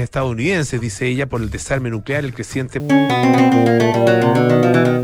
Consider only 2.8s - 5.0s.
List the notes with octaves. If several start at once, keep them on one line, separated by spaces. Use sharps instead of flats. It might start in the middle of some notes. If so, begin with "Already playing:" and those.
Already playing: D3
C#4
B2 B3
C4
B3
C4
A#2 C4
A#3
A3
A#2 G3
F#3
C3
B2 D3
D#3
F3
E3
D#3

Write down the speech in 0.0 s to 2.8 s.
estadounidenses, dice ella, por el desarme nuclear, el creciente